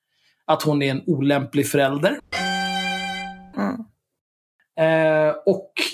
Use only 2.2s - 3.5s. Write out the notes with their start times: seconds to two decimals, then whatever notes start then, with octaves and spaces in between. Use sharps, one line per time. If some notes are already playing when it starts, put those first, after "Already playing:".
2.33 F#3 G5